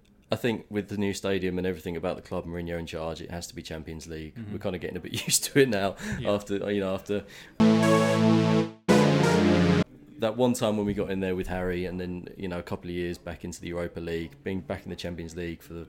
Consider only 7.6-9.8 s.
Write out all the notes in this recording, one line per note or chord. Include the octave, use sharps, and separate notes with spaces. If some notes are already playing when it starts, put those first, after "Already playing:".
Already playing: A2 E3 A3
C#5
F#2 D3 F3 G#3 B4
A#4